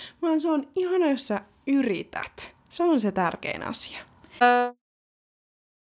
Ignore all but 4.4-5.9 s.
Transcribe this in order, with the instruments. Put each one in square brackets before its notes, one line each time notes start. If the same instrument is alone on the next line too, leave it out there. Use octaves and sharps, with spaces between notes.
[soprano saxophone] B3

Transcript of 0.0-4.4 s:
vaan se on ihana, jos sä yrität. Se on se tärkein asia.